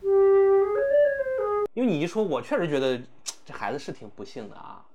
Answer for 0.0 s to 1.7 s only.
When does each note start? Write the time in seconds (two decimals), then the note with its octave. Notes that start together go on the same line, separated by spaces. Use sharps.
0.03 G4
0.61 G#4
0.75 C#5
0.90 D5
1.05 C#5
1.19 C5
1.38 G#4